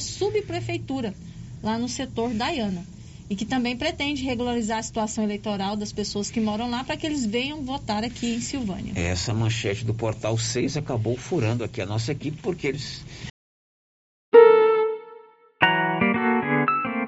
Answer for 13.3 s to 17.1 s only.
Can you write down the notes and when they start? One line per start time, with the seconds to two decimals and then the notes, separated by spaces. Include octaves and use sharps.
14.34 A4 A#4
15.62 E3 F#3 F#5 A#5
16.01 G3 A#3
16.14 A#3 F#4 A4
16.42 D3 B3 G#4
16.68 E6
16.85 A3 A#3 C4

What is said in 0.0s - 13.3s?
subprefeitura lá no setor Dayana. E que também pretende regularizar a situação eleitoral das pessoas que moram lá para que eles venham votar aqui em Silvânia. Essa manchete do Portal 6 acabou furando aqui a nossa equipe porque eles